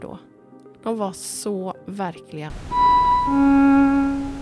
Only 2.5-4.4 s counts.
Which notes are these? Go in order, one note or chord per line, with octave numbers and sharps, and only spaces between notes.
B5
C#4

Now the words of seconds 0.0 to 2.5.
då. De var så verkliga